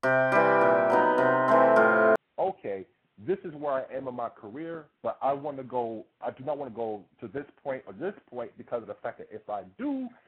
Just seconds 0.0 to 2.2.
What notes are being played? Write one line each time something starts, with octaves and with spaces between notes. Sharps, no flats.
C3 G4
E3 G3 G4
A#2
F#3 B3 D#4
C3
E3 A3 C4
A2 F4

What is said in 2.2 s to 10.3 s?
okay, this is where I am in my career, but I want to go. I do not want to go to this point or this point because of the fact that if I do,